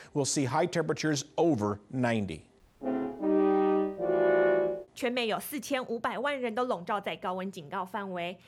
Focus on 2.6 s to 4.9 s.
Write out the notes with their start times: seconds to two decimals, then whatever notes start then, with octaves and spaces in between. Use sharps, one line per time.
2.82 D2 A2 C#3 C4
3.21 G3 D#4
3.99 E3 F3 G3 A3 F#4 D5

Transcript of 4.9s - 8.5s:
全美有四千五百万人都笼罩在高温警告范围。